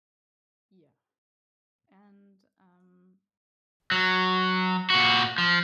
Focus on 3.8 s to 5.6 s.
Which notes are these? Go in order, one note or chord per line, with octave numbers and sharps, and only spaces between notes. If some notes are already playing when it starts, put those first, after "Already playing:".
F#3
A#2 F#4
F3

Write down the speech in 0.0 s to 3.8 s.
Yeah. And um